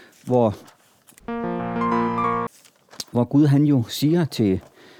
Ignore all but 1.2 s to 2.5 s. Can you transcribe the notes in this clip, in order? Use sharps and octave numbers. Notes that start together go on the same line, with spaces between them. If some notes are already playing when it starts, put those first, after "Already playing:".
A#3
F3
A#2
A#3
C6
A#2 B5
A#2
D6
A#3 C#6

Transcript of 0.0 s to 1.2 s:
hvor,